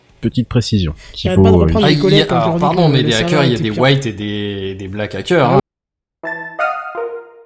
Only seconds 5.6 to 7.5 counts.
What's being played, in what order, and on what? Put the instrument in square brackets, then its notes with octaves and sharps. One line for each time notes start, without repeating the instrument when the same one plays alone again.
[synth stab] E3 A5 A6
D#5 F5 F#5 D#6 F6
F4 A#4